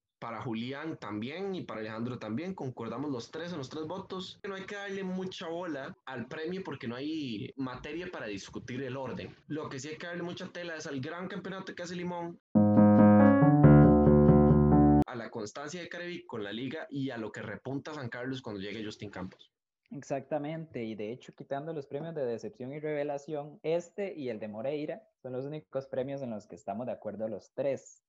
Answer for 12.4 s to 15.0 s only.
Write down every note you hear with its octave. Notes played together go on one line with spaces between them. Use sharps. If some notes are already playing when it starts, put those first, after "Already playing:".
G#2
G#2
G#2
C#4
D3
D2
D2
D2
D2
D2
D3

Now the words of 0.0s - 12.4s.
para Julián también y para Alejandro también, concordamos los tres en los tres votos. No hay que darle mucha bola al premio porque no hay materia para discutir el orden. Lo que sí hay que darle mucha tela es al gran campeonato que hace Limón,